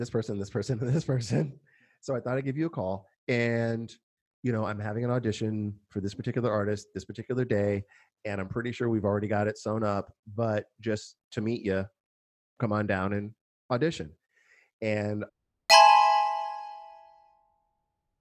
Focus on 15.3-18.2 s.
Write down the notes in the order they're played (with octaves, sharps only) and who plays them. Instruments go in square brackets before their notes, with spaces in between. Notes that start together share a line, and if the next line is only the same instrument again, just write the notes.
[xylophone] E5 G#5 A5 B5 C6 G#6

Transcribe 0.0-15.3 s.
this person, this person, and this person. So I thought I'd give you a call. And, you know, I'm having an audition for this particular artist this particular day. And I'm pretty sure we've already got it sewn up. But just to meet you, come on down and audition. And